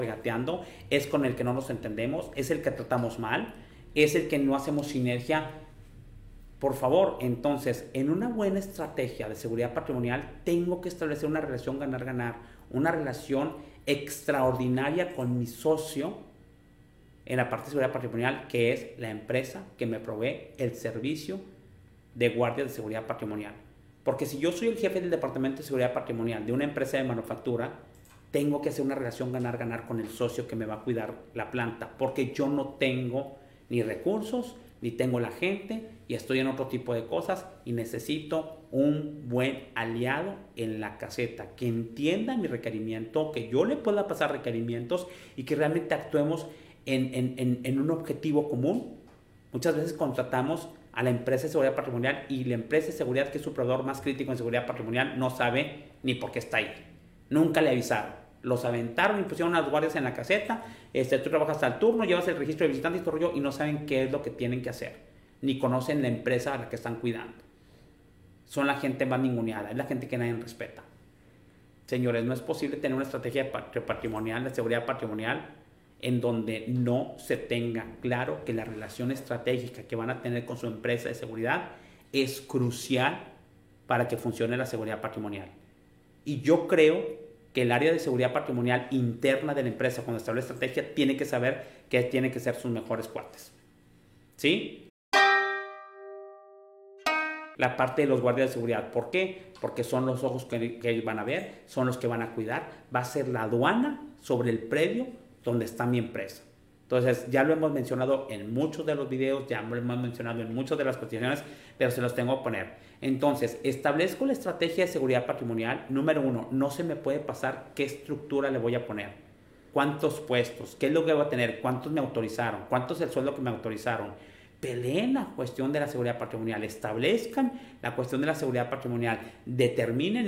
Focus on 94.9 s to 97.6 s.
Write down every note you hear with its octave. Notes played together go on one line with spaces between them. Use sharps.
G4 D#5 D6 E6
D#4